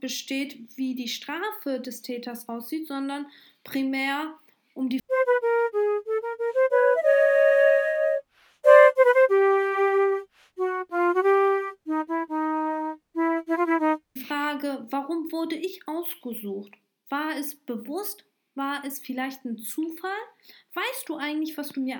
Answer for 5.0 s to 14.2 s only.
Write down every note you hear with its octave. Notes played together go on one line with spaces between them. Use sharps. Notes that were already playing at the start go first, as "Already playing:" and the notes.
C5
B4
A#4
G#4
A4
A#4
A#4
C5
B4 C#5
E5
C#5 D#5
C5 D5
C5
B4
C5
G4
F#4
F4
F#4
G4
D#4
E4
D#4
E4
E4
F4
E4
D#4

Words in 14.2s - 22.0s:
Frage, warum wurde ich ausgesucht? War es bewusst? War es vielleicht ein Zufall? Weißt du eigentlich, was du mir